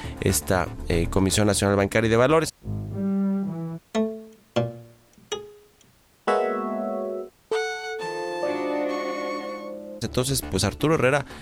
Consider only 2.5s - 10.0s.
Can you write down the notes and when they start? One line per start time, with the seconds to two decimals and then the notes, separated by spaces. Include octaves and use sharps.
2.63 G#1
2.91 G3
3.46 E3
3.95 A3
4.57 A#2
5.32 G#4
6.27 G#3 A#3 B3 F#4 C#5 E5
7.51 A4 F#5
7.99 D#3 F3 A5
8.43 G#2 D4 F#4 D5
8.89 C#6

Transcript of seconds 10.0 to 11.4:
Entonces, pues Arturo Herrera